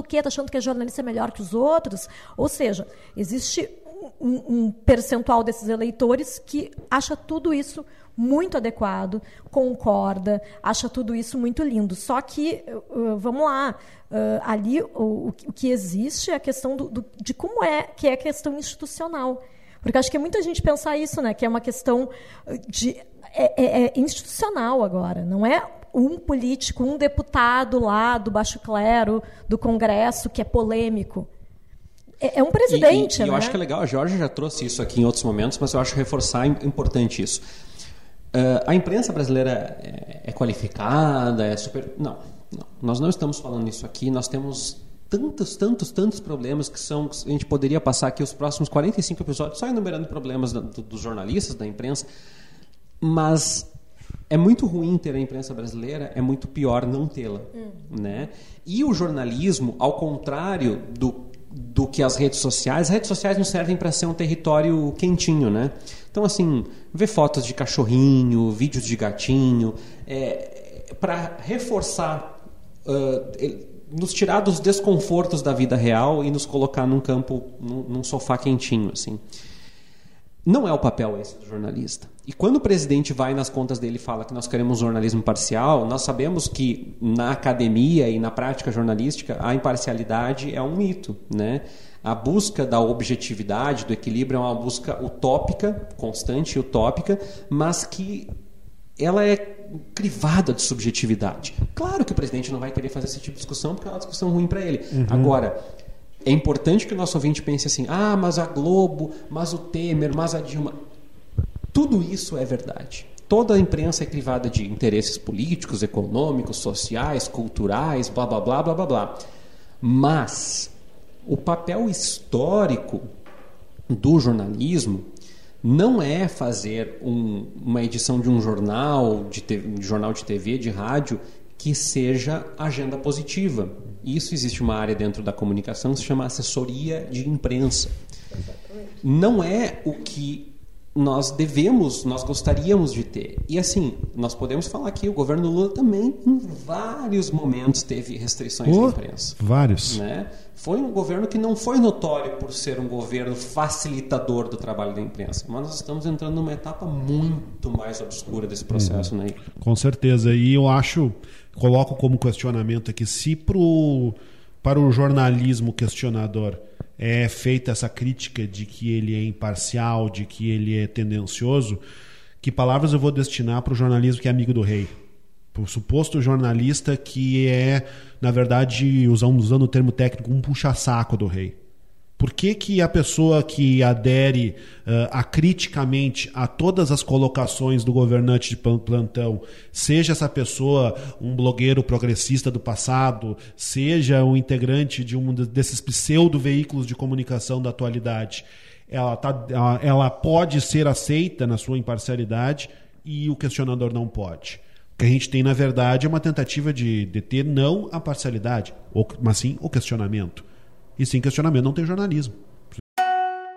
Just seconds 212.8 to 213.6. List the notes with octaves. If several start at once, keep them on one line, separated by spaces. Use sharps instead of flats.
F#4